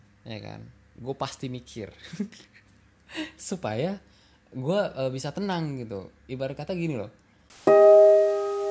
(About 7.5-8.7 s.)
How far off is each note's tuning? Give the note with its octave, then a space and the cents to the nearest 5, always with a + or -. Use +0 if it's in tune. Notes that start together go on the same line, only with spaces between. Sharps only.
G4 +45 D#5 +15